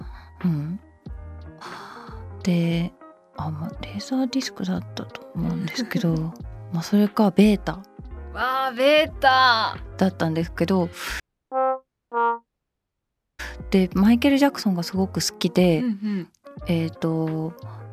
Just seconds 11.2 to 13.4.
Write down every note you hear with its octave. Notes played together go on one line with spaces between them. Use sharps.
C4
A#3